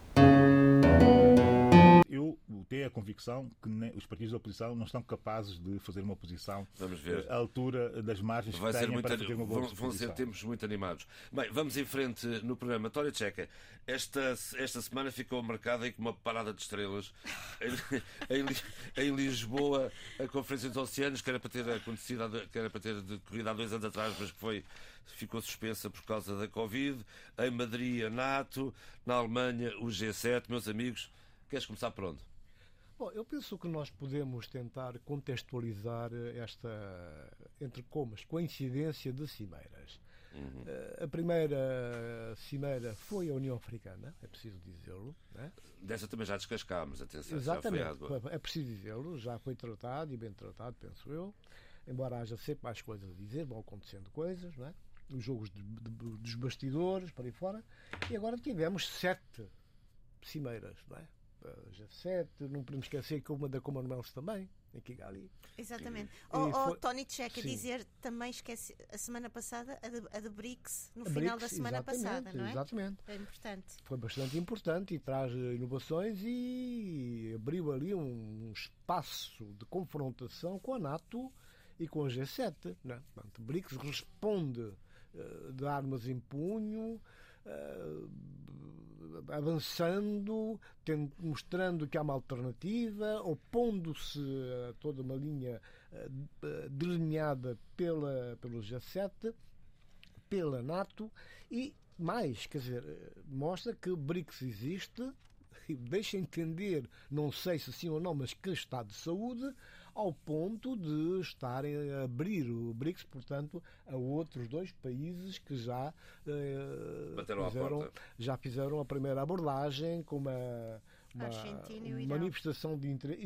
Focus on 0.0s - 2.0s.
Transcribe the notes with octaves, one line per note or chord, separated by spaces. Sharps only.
C#3
E2
B3
B2
F3